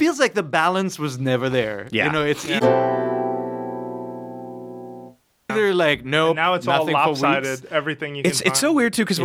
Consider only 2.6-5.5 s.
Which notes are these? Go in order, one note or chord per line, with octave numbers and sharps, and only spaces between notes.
B2 F#3 C4 E4 G4 A4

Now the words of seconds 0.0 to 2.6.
feels like the balance was never there. Yeah. You know, it's Yeah.